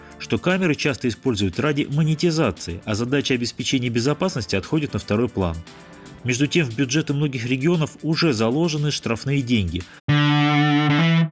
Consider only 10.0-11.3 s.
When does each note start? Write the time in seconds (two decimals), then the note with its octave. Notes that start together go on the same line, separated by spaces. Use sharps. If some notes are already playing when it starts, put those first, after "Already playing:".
10.09 D3
10.90 D3
10.99 E3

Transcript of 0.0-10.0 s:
что камеры часто используют ради монетизации, а задача обеспечения безопасности отходит на второй план. Между тем в бюджеты многих регионов уже заложены штрафные деньги,